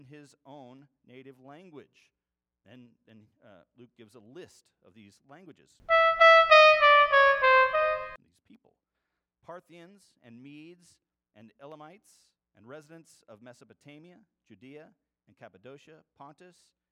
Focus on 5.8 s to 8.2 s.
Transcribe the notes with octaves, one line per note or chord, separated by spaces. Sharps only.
E5
E5
D#5
D5
C#5
C5
D#5